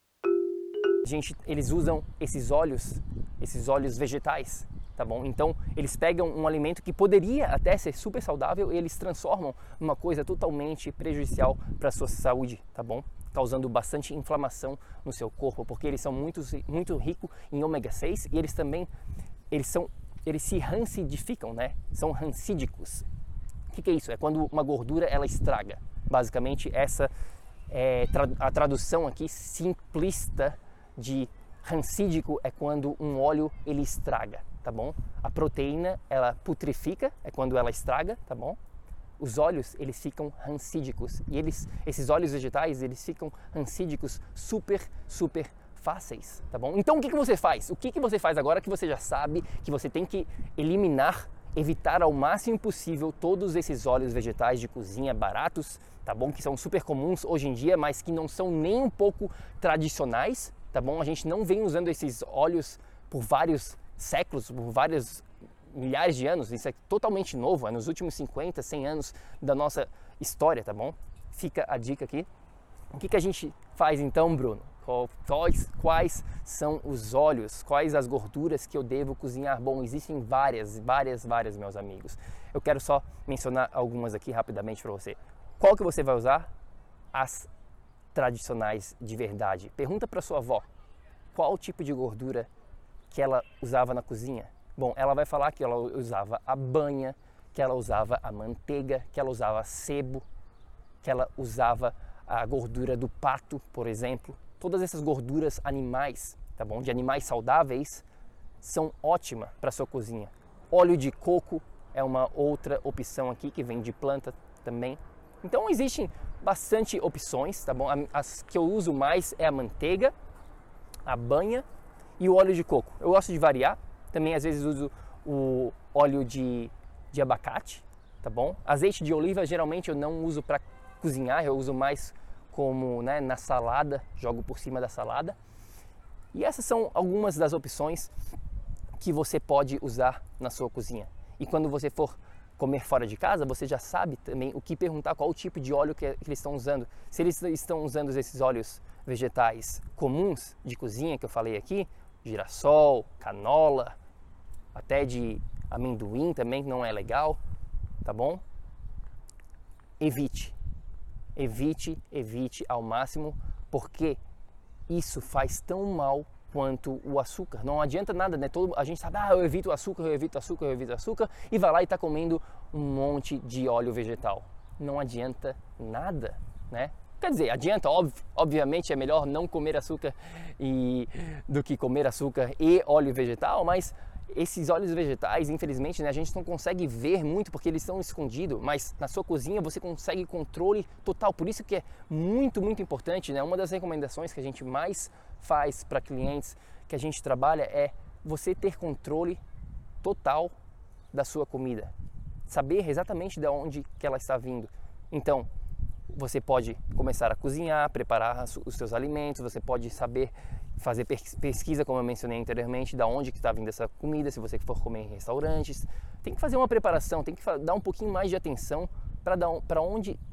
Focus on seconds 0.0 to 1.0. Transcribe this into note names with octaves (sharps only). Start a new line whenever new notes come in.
F4 G4
G#4
F4 G4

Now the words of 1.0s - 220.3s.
gente, eles usam esses óleos, esses óleos vegetais, tá bom? Então eles pegam um alimento que poderia até ser super saudável e eles transformam numa coisa totalmente prejudicial para a sua saúde, tá bom? Causando bastante inflamação no seu corpo, porque eles são muito, muito ricos em ômega 6 e eles também eles são eles se rancidificam, né? São rancídicos. O que, que é isso? É quando uma gordura ela estraga. Basicamente essa é a tradução aqui simplista de rancídico é quando um óleo ele estraga, tá bom? A proteína ela putrifica, é quando ela estraga, tá bom? Os óleos eles ficam rancídicos e eles, esses óleos vegetais eles ficam rancídicos super super fáceis, tá bom? Então o que, que você faz? O que, que você faz agora que você já sabe que você tem que eliminar evitar ao máximo possível todos esses óleos vegetais de cozinha baratos, tá bom? Que são super comuns hoje em dia, mas que não são nem um pouco tradicionais, tá bom? A gente não vem usando esses óleos por vários séculos, por vários milhares de anos, isso é totalmente novo, é nos últimos 50, 100 anos da nossa história, tá bom? Fica a dica aqui. O que, que a gente faz então, Bruno? Quais, quais são os óleos, quais as gorduras que eu devo cozinhar? Bom, existem várias, várias, várias, meus amigos. Eu quero só mencionar algumas aqui rapidamente para você. Qual que você vai usar? As tradicionais de verdade. Pergunta para sua avó qual tipo de gordura que ela usava na cozinha. Bom, ela vai falar que ela usava a banha, que ela usava a manteiga, que ela usava sebo, que ela usava a gordura do pato, por exemplo todas essas gorduras animais, tá bom? De animais saudáveis são ótimas para sua cozinha. Óleo de coco é uma outra opção aqui que vem de planta também. Então existem bastante opções, tá bom? As que eu uso mais é a manteiga, a banha e o óleo de coco. Eu gosto de variar. Também às vezes uso o óleo de, de abacate, tá bom? Azeite de oliva geralmente eu não uso para cozinhar, eu uso mais como né, na salada, jogo por cima da salada. E essas são algumas das opções que você pode usar na sua cozinha. E quando você for comer fora de casa, você já sabe também o que perguntar, qual o tipo de óleo que, eles estão usando. Se eles estão usando esses óleos vegetais comuns de cozinha que eu falei aqui, girassol, canola, até de amendoim também, que não é legal, tá bom? Evite evite, evite ao máximo, porque isso faz tão mal quanto o açúcar. Não adianta nada, né? Todo, a gente sabe, ah, eu evito açúcar, eu evito açúcar, eu evito açúcar, e vai lá e está comendo um monte de óleo vegetal. Não adianta nada, né? Quer dizer, adianta, obviamente é melhor não comer açúcar e, do que comer açúcar e óleo vegetal, mas esses óleos vegetais, infelizmente, né, a gente não consegue ver muito porque eles estão escondidos, mas na sua cozinha você consegue controle total. Por isso que é muito, muito importante, né? Uma das recomendações que a gente mais faz para clientes que a gente trabalha é você ter controle total da sua comida. Saber exatamente de onde que ela está vindo. Então, você pode começar a cozinhar, preparar os seus alimentos, você pode saber fazer pesquisa, como eu mencionei anteriormente, da onde que está vindo essa comida, se você for comer em restaurantes. Tem que fazer uma preparação, tem que dar um pouquinho mais de atenção para onde